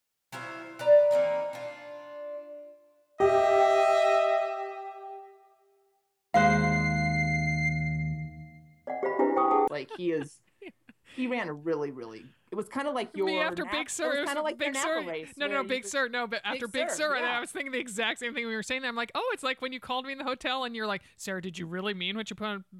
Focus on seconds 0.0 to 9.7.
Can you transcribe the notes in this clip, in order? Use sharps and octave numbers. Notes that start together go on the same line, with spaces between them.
F#3 E4 F4 C5
B4 D5 A#5
E3 A#3 C4 D#4
D4 F4
G4 D#5 E5
D#2 G#3 C5 F5 F#6 C7
D5 D#5 F#5
G4 C5 F5 B5
D4 E4 G4 B4 C5 E5
C5 G5 C#6 D#6
G4 G#4 F#5 A5 D#6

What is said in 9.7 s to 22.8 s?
Like he is, he ran a really, really it was kind of like your Me after Big Sur. It was kind of like Big Sur. Race no, no, no, Big Sur. No, but after Big, Big Sur, yeah. I was thinking the exact same thing we were saying. There. I'm like, oh, it's like when you called me in the hotel and you're like, Sarah, did you really mean what you put on,